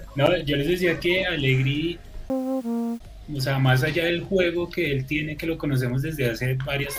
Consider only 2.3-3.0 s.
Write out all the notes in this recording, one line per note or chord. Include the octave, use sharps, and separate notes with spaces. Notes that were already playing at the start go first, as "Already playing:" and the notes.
Already playing: C4
A#3